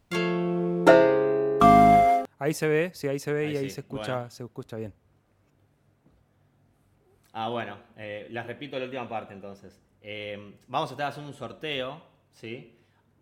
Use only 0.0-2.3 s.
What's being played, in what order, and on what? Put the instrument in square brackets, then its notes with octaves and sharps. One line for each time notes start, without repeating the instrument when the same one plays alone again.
[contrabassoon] F3 [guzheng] A3 C#5 F5
[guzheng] C#3 G#3 G4 [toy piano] E4 C5 E5
[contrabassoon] G#1 [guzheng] C4 [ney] F5 [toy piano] D6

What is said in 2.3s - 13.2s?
Ahí se ve, sí, ahí se ve y ahí se escucha, se escucha bien. Ah, bueno, eh, les repito la última parte entonces. Eh, vamos a estar haciendo un sorteo, ¿sí?